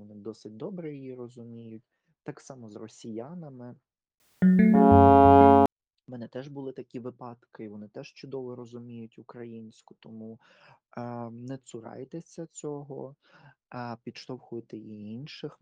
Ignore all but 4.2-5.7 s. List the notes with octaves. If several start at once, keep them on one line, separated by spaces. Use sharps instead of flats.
F#3
A3
C#3 F#3
F#2
F#2
F#2
A3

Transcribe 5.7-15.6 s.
У мене теж були такі випадки, вони теж чудово розуміють українську, тому е, не цурайтеся цього, а підштовхуйте і інших.